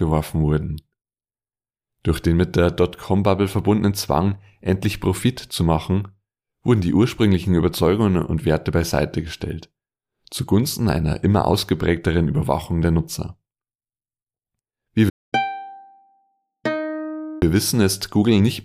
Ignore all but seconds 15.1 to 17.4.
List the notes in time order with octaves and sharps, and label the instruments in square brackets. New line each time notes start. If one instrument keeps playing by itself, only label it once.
[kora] G5
D#4